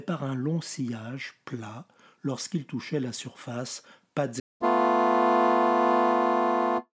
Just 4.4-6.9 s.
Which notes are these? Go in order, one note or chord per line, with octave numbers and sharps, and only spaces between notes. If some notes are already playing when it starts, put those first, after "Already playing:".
A3 B3 F4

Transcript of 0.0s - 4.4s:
par un long sillage plat lorsqu'il touchait la surface, pattes